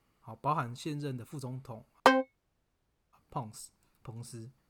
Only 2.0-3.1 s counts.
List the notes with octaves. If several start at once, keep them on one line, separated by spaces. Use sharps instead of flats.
C4 C5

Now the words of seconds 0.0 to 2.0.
好，包含现任的副总统